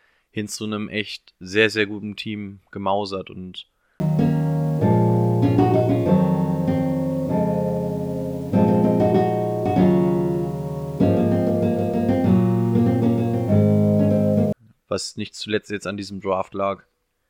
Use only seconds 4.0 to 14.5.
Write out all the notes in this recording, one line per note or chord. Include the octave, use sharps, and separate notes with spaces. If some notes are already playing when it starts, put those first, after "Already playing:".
Already playing: D#2 D#3 F#3
A#3 C#4
A#2 F3 G#3
C#4 F4
D#4 F#4
D#4 F#4
C#4 F4
F2 D#3 F#3 C4
C4
F2 C#3 G#3
A#2 F3 G#3 C4
C4
C4 D#4
D#4 F#4
D#4 F#4
F#4
D#2 C#3 F#3 C#4 F4
G#2 F3 G#3 A#3 C#4
A#3
C4
A#3
A#3
A#3
A#3
C4
A#2 F#3 A#3
A#3
C4
A#3 C#4
A#3
C4
G#2 D#3 G#3
C#4
C4
A#3